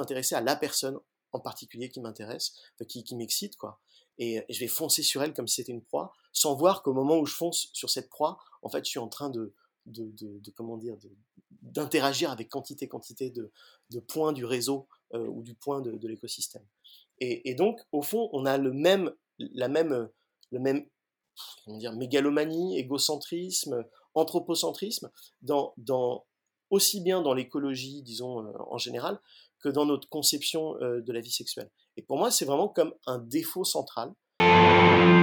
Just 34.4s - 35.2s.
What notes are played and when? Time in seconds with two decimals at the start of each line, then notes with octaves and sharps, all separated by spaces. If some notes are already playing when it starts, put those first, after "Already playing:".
Already playing: F3 A4
34.48 G2
34.70 F3
34.91 F3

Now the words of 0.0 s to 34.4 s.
m'intéresser à la personne en particulier qui m'intéresse, qui, m'excite, quoi. Et, je vais foncer sur elle comme si c'était une proie, sans voir qu'au moment où je fonce sur cette proie, en fait, je suis en train de, de, comment dire, d'interagir avec quantité, quantité de, de points du réseau euh, ou du point de, l'écosystème. Et, donc, au fond, on a le même, la même, le même, comment dire, mégalomanie, égocentrisme, anthropocentrisme, dans, dans, aussi bien dans l'écologie, disons, euh, en général, que dans notre conception euh, de la vie sexuelle. Et pour moi, c'est vraiment comme un défaut central,